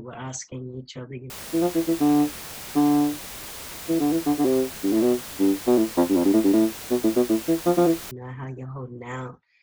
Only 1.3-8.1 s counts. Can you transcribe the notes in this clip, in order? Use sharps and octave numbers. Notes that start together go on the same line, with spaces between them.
E3
F3
E3
E3
D3
D3
E3
D3
E3
D3
D3
C3
G2
A2
B2
G2
B2
A2
F2
G2
F2
G2
A2
G2
A2
B2
A2
B2
A2
E3
F3
F3
E3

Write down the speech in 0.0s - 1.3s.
were asking each other, you